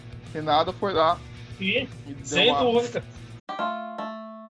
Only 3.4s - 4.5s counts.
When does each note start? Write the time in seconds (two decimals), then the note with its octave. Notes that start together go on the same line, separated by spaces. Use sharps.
3.49 G4
3.59 A3 F4
3.98 A3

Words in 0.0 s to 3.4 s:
E nada foi lá. sim, e sem uma- dúvida.